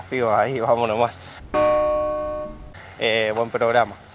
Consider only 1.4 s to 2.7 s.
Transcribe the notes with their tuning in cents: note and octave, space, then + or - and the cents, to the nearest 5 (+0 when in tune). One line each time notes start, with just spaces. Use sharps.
D#4 -45 F#4 +0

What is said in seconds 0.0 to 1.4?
pibas ahí, vámonos más.